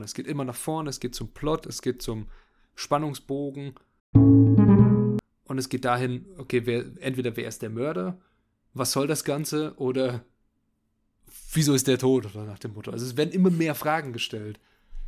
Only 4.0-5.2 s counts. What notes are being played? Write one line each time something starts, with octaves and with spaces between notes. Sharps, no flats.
A2 C#4
C#4
G#3
G3
B2 G#3